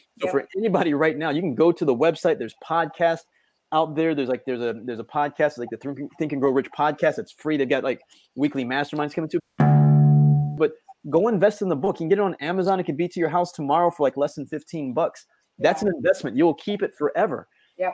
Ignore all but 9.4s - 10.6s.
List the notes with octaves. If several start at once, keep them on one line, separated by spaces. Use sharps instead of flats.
D2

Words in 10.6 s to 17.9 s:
But go invest in the book. You can get it on Amazon. It could be to your house tomorrow for like less than 15 bucks. That's yeah. an investment. You will keep it forever. Yeah.